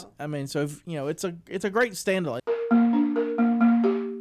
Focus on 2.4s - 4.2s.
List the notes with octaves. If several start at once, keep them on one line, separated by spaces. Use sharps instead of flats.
A#4
A#3
D4
A#4
A#3
A#3
G4